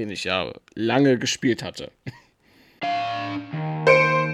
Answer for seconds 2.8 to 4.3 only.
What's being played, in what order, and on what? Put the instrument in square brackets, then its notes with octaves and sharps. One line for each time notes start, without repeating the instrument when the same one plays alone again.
[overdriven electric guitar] D4 F5
D#2
[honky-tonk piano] C5 C#7 D7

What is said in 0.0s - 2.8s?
den ich ja lange gespielt hatte.